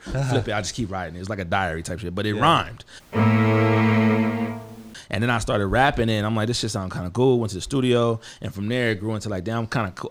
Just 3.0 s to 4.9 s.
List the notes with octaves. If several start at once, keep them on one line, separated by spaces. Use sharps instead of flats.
A2 A#3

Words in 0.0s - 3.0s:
Flip it, I just keep writing. It was like a diary type shit. But it rhymed.